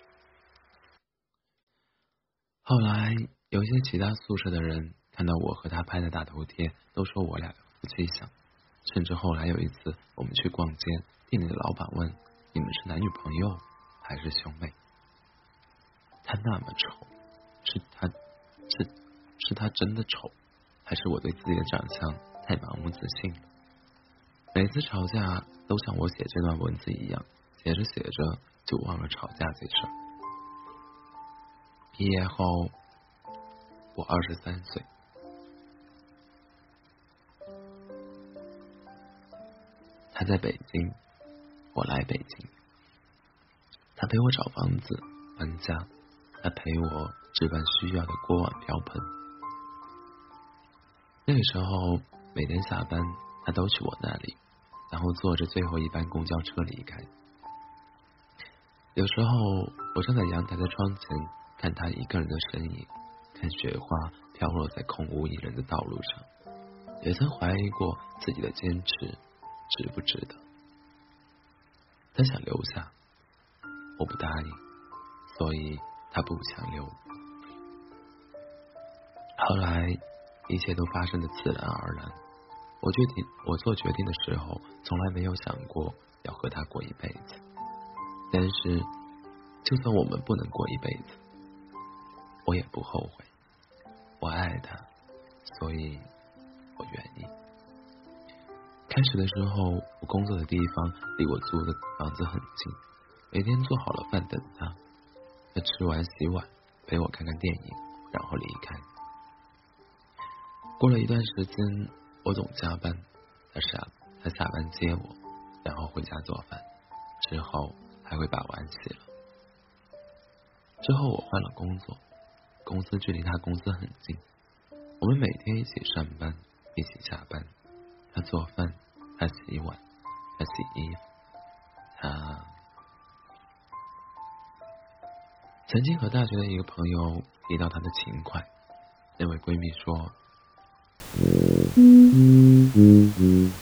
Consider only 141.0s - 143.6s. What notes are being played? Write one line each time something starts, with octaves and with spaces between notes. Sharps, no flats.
F1
B3
C3
G#2
F#2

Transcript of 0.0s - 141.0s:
后来有些其他宿舍的人看到我和他拍的大头贴，都说我俩夫妻相。甚至后来有一次，我们去逛街，店里的老板问：“你们是男女朋友还是兄妹？”他那么丑，是他，是是他真的丑，还是我对自己的长相太盲目自信了？每次吵架都像我写这段文字一样，写着写着就忘了吵架这事。毕业后，我二十三岁。他在北京，我来北京。他陪我找房子、搬家，他陪我置办需要的锅碗瓢盆。那个时候，每天下班，他都去我那里，然后坐着最后一班公交车离开。有时候，我站在阳台的窗前，看他一个人的身影，看雪花飘落在空无一人的道路上，也曾怀疑过自己的坚持。值不值得？他想留下，我不答应，所以他不强留。后来一切都发生的自然而然。我决定，我做决定的时候，从来没有想过要和他过一辈子。但是，就算我们不能过一辈子，我也不后悔。我爱他，所以我愿意。开始的时候，我工作的地方离我租的房子很近，每天做好了饭等他，他吃完洗碗，陪我看看电影，然后离开。过了一段时间，我总加班，他下他下班接我，然后回家做饭，之后还会把碗洗了。之后我换了工作，公司距离他公司很近，我们每天一起上班，一起下班。他做饭，他洗碗，他洗衣服。他曾经和大学的一个朋友提到他的勤快，那位闺蜜说